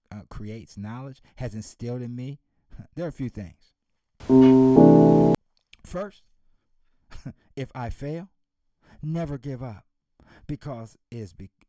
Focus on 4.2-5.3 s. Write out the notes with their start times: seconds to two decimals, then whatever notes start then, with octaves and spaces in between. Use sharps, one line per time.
4.29 C3
4.76 E3 A3 D4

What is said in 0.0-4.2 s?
uh, creates knowledge has instilled in me, there are a few things.